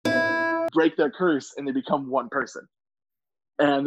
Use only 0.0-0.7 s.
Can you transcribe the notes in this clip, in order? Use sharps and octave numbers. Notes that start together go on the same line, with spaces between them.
E4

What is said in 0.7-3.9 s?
break their curse and they become one person, and